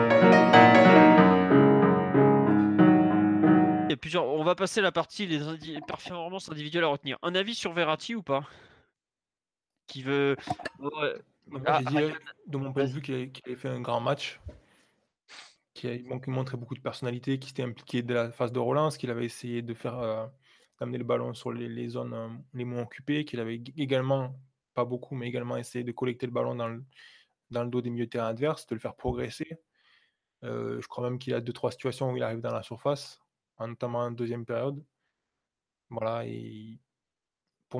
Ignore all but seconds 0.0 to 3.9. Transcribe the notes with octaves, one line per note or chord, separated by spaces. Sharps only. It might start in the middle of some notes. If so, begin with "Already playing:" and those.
Already playing: A#2 A#4
C#5
F#3 A#3
D#5
A#2 F#5
C#5
F#3 A#3
D#4
F#2
C#3 G#3
F#2
C#3 G#3
G#2
D#3 F#3
G#2
D#3 F#3